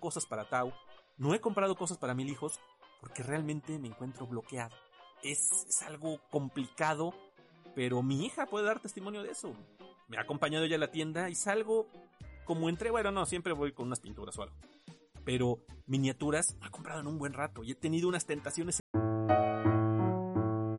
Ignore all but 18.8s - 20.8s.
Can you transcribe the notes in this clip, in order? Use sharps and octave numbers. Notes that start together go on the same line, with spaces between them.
A2
A2 D#5 F#5
A2
F#3
A2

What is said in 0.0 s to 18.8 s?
cosas para Tau, no he comprado cosas para mil hijos, porque realmente me encuentro bloqueado es, algo complicado, pero mi hija puede dar testimonio de eso. Me ha acompañado ella a la tienda y salgo como entré, bueno, no, siempre voy con unas pinturas o algo. Pero miniaturas me ha comprado en un buen rato y he tenido unas tentaciones